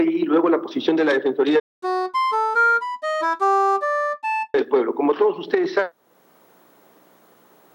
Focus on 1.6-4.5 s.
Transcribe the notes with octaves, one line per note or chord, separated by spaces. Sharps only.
F#4
C6
A4
A#4
B5
D#5
E4
G4
D5
A5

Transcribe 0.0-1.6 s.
y luego la posición de la Defensoría